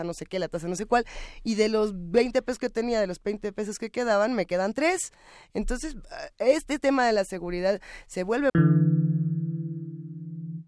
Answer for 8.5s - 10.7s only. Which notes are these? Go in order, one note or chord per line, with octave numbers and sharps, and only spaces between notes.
D3 E3